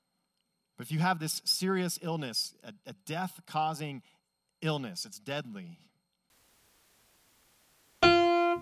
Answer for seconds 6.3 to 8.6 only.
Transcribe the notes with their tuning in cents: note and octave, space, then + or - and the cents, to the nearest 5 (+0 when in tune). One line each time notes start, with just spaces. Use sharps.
F4 -20